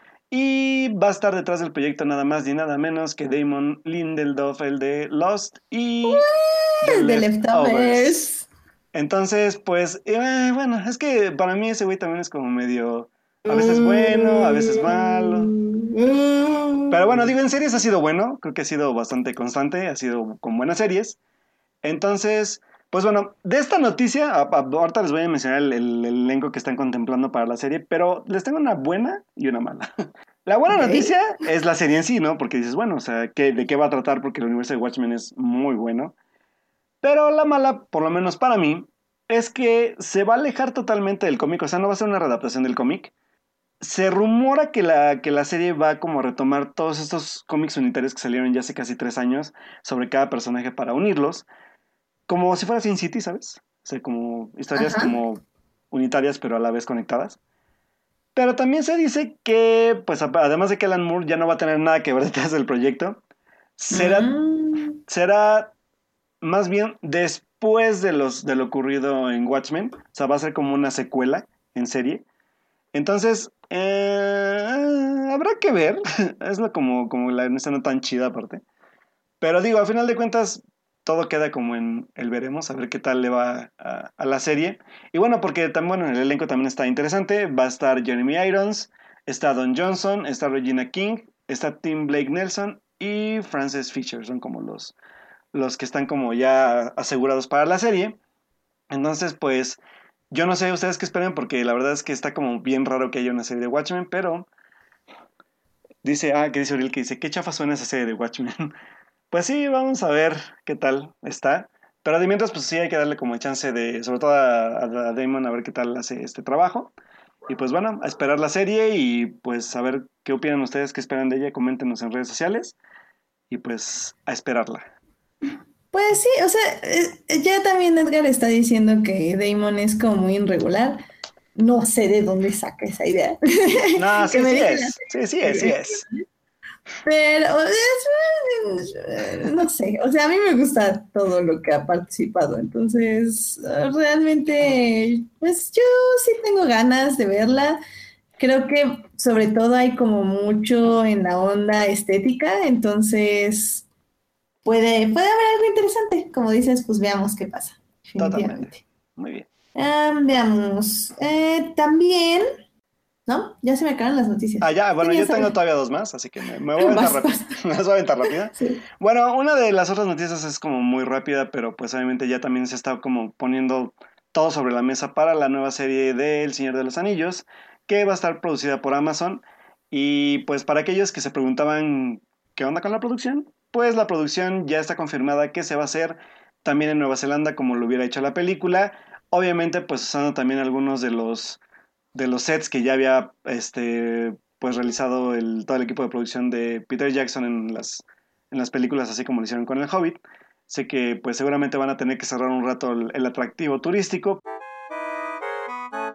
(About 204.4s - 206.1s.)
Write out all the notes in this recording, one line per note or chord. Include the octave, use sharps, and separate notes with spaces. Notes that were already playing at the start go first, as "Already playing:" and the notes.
E4 G4 A4
C5 G#5
D#4 E4 B4 D#5 D6
G#4 A#4 C5 C#5 F#5 C6
B3 B5 C#6 D#6
A3 C#4 A4 G#5 D#6 F#6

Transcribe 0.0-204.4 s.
Y va a estar detrás del proyecto nada más ni nada menos que Damon Lindelof, el de Lost y The De Leftovers. Leftovers. Entonces, pues, eh, bueno, es que para mí ese güey también es como medio, a veces bueno, a veces malo. Mm. Pero bueno, digo, en series ha sido bueno, creo que ha sido bastante constante, ha sido con buenas series. Entonces, pues bueno, de esta noticia, ahorita les voy a mencionar el, el elenco que están contemplando para la serie, pero les tengo una buena y una mala. La buena noticia es la serie en sí, ¿no? Porque dices, bueno, o sea, ¿qué- ¿de qué va a tratar? Porque el universo de Watchmen es muy bueno. Pero la mala, por lo menos para mí, es que se va a alejar totalmente del cómic, o sea, no va a ser una readaptación del cómic. Se rumora que la, que la serie va como a retomar todos estos cómics unitarios que salieron ya hace casi tres años sobre cada personaje para unirlos, como si fuera Sin City, ¿sabes? O sea, como historias Ajá. como unitarias pero a la vez conectadas. Pero también se dice que, pues además de que Alan Moore ya no va a tener nada que ver detrás del proyecto, será Mm. será más bien después de, los, de lo ocurrido en Watchmen. O sea, va a ser como una secuela en serie. Entonces, eh, habrá que ver. es lo como, como la esta no tan chida aparte. Pero digo, a final de cuentas, todo queda como en el veremos, a ver qué tal le va a, la serie. Y bueno, porque también, el elenco también está interesante. Va a estar Jeremy Irons, está Don Johnson, está Regina King, está Tim Blake Nelson y Frances Fisher. Son como los, los que están como ya asegurados para la serie. Entonces, pues, yo no sé ustedes qué esperen porque la verdad es que está como bien raro que haya una serie de Watchmen, pero dice, ah, que dice Uriel que dice, qué chafa suena esa serie de Watchmen. pues sí, vamos a ver qué tal está. Pero de mientras, pues sí hay que darle como chance de, sobre todo a, Damon, a ver qué tal hace este trabajo. Y pues bueno, a esperar la serie y pues a ver qué opinan ustedes, qué esperan de ella, coméntenos en redes sociales. Y pues a esperarla. Pues sí, o sea, eh, ya también Edgar está diciendo que Damon es como muy irregular. No sé de dónde saca esa idea. No, sí, sí es. Sí, sí es, sí es. Pero es- no sé, o sea, a mí me gusta todo lo que ha participado, entonces realmente, pues yo sí tengo ganas de verla. Creo que sobre todo hay como mucho en la onda estética, entonces puede, puede haber algo interesante. Como dices, pues veamos qué pasa. Definitivamente. Muy bien. Veamos. Eh, también, ¿no? Ya se me acaban las noticias. Ah, ya, bueno, yo tengo todavía dos más, así que me, me voy a aventar rápido. Me voy a aventar rápida. Sí. Bueno, una de las otras noticias es como muy rápida, pero pues obviamente ya también se está como poniendo todo sobre la mesa para la nueva serie de El Señor de los Anillos, que va a estar producida por Amazon. Y pues para aquellos que se preguntaban qué onda con la producción, pues la producción ya está confirmada que se va a hacer también en Nueva Zelanda como lo hubiera hecho la película. Obviamente pues usando también algunos de los de los sets que ya había este pues realizado el, todo el equipo de producción de Peter Jackson en las, en las películas, así como lo hicieron con el Hobbit. sé que pues seguramente van a tener que cerrar un rato el, el atractivo turístico